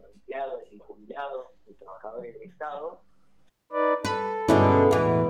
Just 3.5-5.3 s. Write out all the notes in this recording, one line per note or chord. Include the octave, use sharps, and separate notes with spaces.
D#4 B4 D5
A4 B4
G2 B2 D3 G#3 C#4 E4
E2 A2 E3